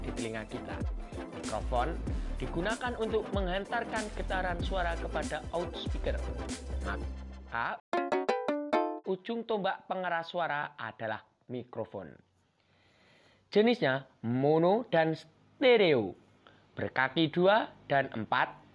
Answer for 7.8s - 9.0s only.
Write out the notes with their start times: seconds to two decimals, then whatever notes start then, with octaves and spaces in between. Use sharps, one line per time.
7.93 C#4 F4
8.12 C#4 D#4 F#4
8.29 A4 B4 G5
8.48 D4
8.73 D#4 F4 A4